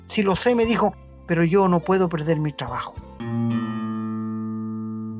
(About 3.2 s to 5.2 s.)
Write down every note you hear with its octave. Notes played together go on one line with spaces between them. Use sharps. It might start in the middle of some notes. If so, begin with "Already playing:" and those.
Already playing: A#2
A2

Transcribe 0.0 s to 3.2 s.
Si lo sé, me dijo, pero yo no puedo perder mi trabajo.